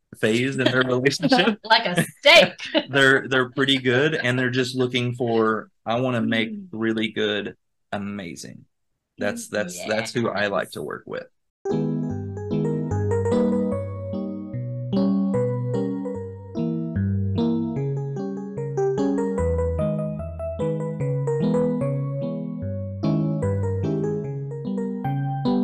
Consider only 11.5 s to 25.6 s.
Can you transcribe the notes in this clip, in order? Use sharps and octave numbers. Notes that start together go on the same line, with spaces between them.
G4
D#3 G#3 B3 E4 G#4
G#4
G2 G4
G#4
D#3 G#3 B3 E4
A#4
G2 G#4
A#4
A#4
G3 A#3 D#4 B4
B4
G2 C#5
G3 A#3 D#4
B2
G3 C#4
B2 B4
G3 C#4 A#4
B4
G2 A#4
E3 A#3 E4
G2
E3 A#3 E4
C#3 G#4
G#4
G3 C#4 G4
G#4
C#3 A#4
G4
G3 C#4 G#4
A#4
E2 B4
B4
D#3 G#3 D#5
D#5
E2 E5
E5
D#3 G#3 B4
B4
C#3 B4
A#4
E3 G#3 B3
B4
C#3 C#5
E3 G#3 B3
G2
D#3 G#3 C#4 E4
G2 B4
A#4
D#3 G#3 C#4 E4 G4
G#4
C#3 G#4
A#4
G3 B3
A#4
C#3 G5
G3 B3